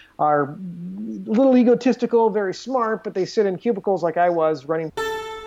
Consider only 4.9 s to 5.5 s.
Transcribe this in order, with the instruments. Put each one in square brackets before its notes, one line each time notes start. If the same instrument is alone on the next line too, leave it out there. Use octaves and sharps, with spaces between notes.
[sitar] A4